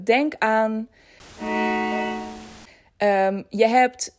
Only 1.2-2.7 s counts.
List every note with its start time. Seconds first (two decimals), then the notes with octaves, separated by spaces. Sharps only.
1.39 A3 D#4 F#4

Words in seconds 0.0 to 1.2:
Denk aan.